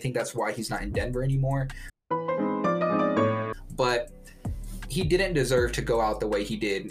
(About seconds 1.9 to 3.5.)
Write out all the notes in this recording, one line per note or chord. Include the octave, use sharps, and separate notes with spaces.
E3 B4 B5
C5 C6
G#3 C4 D#4
F3 D5 D6
D#5 D#6
G#3 C4 D#4
D5 D6
A2 C#5 C#6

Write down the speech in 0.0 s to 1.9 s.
think that's why he's not in Denver anymore.